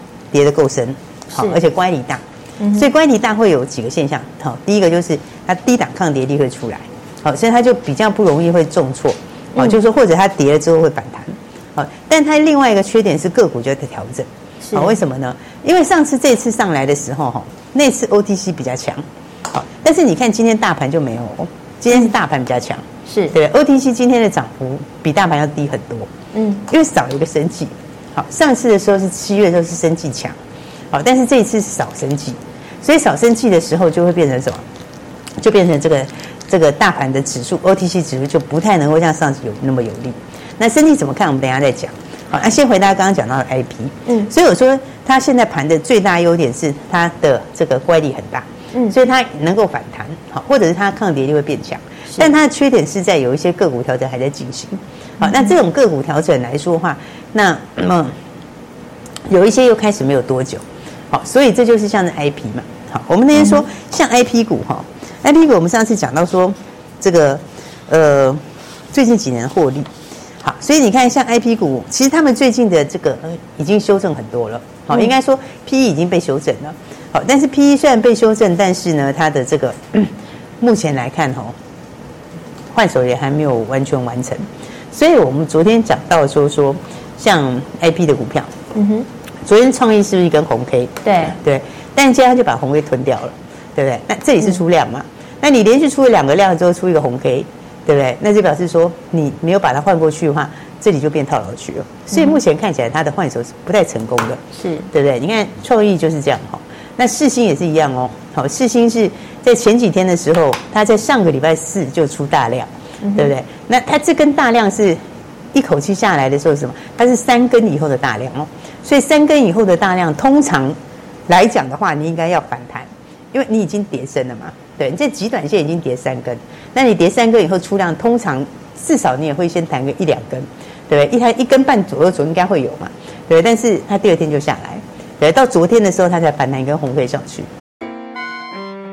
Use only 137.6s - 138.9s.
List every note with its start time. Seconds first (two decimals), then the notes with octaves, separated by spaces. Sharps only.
137.81 A#3 C4 E4 C#7
138.16 F#5 C6
138.52 G3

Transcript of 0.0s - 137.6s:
跌得够深，好，而且乖离大。嗯，所以乖离大会有几个现象，好，第一个就是它低档抗跌力会出来，好，所以它就比较不容易会重挫，好，就是说或者它跌了之后会反弹。好，但它另外一个缺点是个股就在调整，好，为什么呢？因为上次这次上来的时候，哈，那次 OTC 比较强，好，但是你看今天大盘就没有，今天是大盘比较强，是对，OTC 今天的涨幅比大盘要低很多，嗯，因为少一个生技，好，上次的时候是七月的时候是生技强，好，但是这一次是少生技，所以少生技的时候就会变成什么？就变成这个 这个大盘的指数 OTC 指数就不太能够像上次有那么有利。那身体怎么看？我们等一下再讲。好，那先回答刚刚讲到的 IP。嗯，所以我说它现在盘的最大优点是它的这个乖离很大。嗯，所以它能够反弹，好，或者是它抗跌力会变强。但它的缺点是在有一些个股调整还在进行。好，那这种个股调整来说的话，那么有一些又开始没有多久。好，所以这就是像是 IP 嘛。好，我们那天说像 IP 股哈，IP 股我们上次讲到说 这个呃最近几年获利。好，所以你看，像 I P 股，其实他们最近的这个 已经修正很多了。好，应该说 P E 已经被修正了。好，但是 P E 虽然被修正，但是呢，它的这个 目前来看，吼，换手也还没有完全完成。所以我们昨天讲到说说，像 I P 的股票，嗯哼，昨天创意是不是一根红 K？对对，但今天他就把红 K 吞掉了，对不对？那这里是出量嘛？那你连续出了两个量之后，出一个红 K。对不对？那就表示说你没有把它换过去的话，这里就变套牢区了。所以目前看起来它的换手是不太成功的，是对不对？你看创意就是这样哈。那世星也是一样哦。好，世星是在前几天的时候，它在上个礼拜四就出大量，嗯、对不对？那它这根大量是一口气下来的时候是什么？它是三根以后的大量哦。所以三根以后的大量，通常来讲的话，你应该要反弹，因为你已经跌升了嘛。对，你这极短线已经跌三根，那你跌三根以后出量，通常至少你也会先弹个一两根，对不对？一弹一根半左右左右应该会有嘛，对。但是它第二天就下来，对，到昨天的时候它才反弹一根红 K 上去，